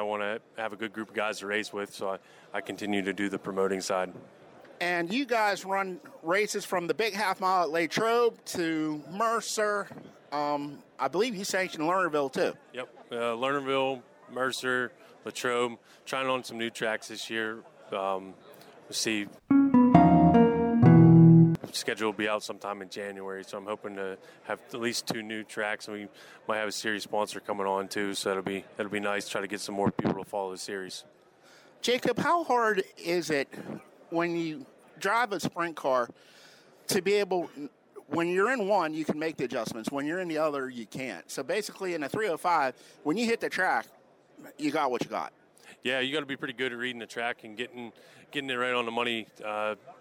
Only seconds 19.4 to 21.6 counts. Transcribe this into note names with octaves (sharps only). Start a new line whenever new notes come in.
C#4
B3
E2 F3 C#4 D#4 F5
A#3
B2 E3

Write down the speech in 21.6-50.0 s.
schedule will be out sometime in January, so I'm hoping to have at least two new tracks, and we might have a series sponsor coming on too. So it'll be it'll be nice. Try to get some more people to follow the series. Jacob, how hard is it when you drive a sprint car? to be able when you're in one, you can make the adjustments. When you're in the other, you can't. So basically, in a 305, when you hit the track, you got what you got. Yeah, you got to be pretty good at reading the track and getting getting it right on the money. Uh,